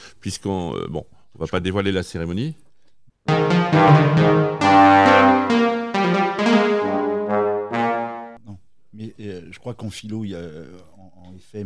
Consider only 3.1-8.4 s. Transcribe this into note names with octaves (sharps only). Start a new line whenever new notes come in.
G#2 D#3
F3
G2 D#3
D3
D#3
G#2 D#3
G2 D4
C4
A#3
G3
F3
G3
G#3
A#3
G#3
G2
G#2
A#2